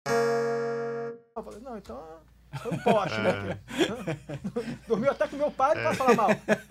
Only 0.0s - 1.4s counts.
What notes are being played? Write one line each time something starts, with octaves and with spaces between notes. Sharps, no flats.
C#3 A#3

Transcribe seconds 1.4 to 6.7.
Eu falei, não, então foi um poste, né? Dormiu até com meu pai pra falar mal.